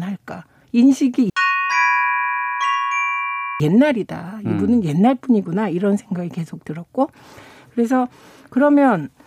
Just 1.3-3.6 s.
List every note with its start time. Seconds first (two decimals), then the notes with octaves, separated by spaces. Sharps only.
1.36 C#6 F#6 A#6 D#7 F7
1.70 B5 G#6 B6 D7
2.61 C#6 B6 F7
2.91 D7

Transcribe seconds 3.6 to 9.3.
옛날이다. 이분은 음. 옛날 분이구나. 이런 생각이 계속 들었고. 그래서 그러면